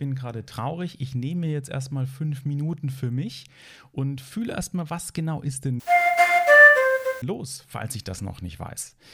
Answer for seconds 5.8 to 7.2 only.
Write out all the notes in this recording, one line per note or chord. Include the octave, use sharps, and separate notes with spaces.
F5
F5
D5
C5
C5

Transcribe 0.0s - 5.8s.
bin gerade traurig, ich nehme jetzt erstmal fünf Minuten für mich und fühle erstmal, was genau ist denn